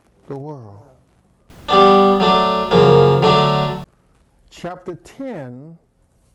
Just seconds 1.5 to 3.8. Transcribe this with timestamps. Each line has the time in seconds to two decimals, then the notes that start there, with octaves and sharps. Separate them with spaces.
1.69 G3 B3 D4
2.20 F#3 A3 D4
2.71 F#2 C#3 F3 A#3
3.22 D3 F#3 A3 D4 F#4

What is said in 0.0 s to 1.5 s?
the world.